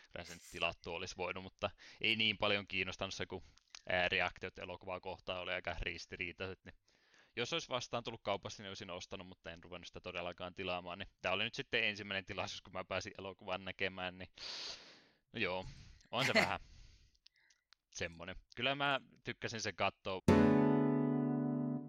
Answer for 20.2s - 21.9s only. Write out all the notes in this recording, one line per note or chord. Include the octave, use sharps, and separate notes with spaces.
D3 A3 B3 F#4 G#4 C#5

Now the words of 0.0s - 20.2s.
Kyllä sen tilattu olisi voinut, mutta ei niin paljon kiinnostanut se, kun reaktiot elokuvaa kohtaan oli aika ristiriitaiset, niin jos olisi vastaan tullut kaupasta, niin olisin ostanut, mutta en ruvennut sitä todellakaan tilaamaan. Niin tämä oli nyt sitten ensimmäinen tilaisuus, kun mä pääsin elokuvan näkemään, niin no joo, on se vähän semmoinen. Kyllä mä tykkäsin sen katsoa.